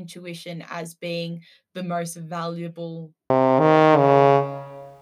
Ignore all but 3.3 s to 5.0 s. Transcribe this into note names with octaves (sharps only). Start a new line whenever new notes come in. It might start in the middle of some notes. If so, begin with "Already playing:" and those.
Already playing: C3
D#3
C#3